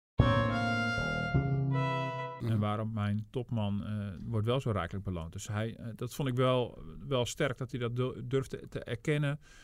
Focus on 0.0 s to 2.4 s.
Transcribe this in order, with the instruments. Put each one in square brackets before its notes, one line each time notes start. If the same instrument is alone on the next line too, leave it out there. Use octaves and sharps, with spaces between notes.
[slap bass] A2 A#3 D4 [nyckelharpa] C4 C#5
[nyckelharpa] F5
[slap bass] D#1
C3 E3
[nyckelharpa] B4 E5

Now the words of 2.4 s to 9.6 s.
En waarom mijn topman uh, wordt wel zo rijkelijk beloond. Dus hij, uh, dat vond ik wel, wel sterk dat hij dat durfde te erkennen